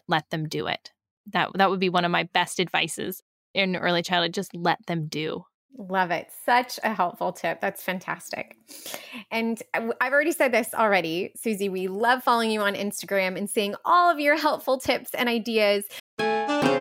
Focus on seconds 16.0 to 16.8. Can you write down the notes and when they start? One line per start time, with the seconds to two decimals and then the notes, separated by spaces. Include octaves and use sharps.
16.19 A3 G#5
16.47 D4
16.62 C#3 C4 C5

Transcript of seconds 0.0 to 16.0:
let them do it. That, that would be one of my best advices in early childhood. Just let them do. Love it. Such a helpful tip. That's fantastic. And I've already said this already, Susie. We love following you on Instagram and seeing all of your helpful tips and ideas.